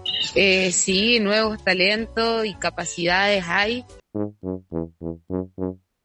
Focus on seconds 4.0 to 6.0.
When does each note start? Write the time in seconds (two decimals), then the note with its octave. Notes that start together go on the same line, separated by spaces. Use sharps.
4.15 G#2
4.44 F#2
4.72 E2
5.02 E2
5.31 F#2
5.59 F#2